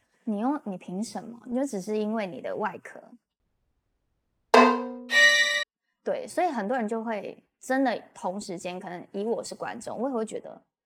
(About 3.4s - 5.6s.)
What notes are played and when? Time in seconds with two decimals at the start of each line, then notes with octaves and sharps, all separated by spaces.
4.54 B3 A#4 C5
5.11 D5 A#6 B6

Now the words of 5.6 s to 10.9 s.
对，所以很多人就会真的同时间，可能以我是观众，我也会觉得。